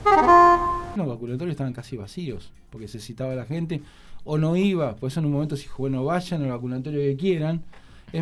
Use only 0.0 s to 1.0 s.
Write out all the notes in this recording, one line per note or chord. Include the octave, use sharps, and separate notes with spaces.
G#4
G4
D#4
B3
F4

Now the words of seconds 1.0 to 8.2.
los vacunatorios estaban casi vacíos, porque se citaba la gente o no iba, por eso en un momento se dijo, bueno, vayan al vacunatorio que quieran. Es